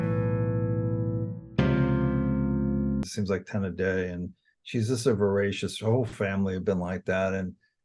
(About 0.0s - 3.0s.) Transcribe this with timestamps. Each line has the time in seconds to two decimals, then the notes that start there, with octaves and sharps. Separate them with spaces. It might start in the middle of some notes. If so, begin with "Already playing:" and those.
Already playing: B1 A2 E3
1.58 C#2 C3 F3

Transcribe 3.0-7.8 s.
it seems like 10 a day and she's just a voracious her whole family have been like that and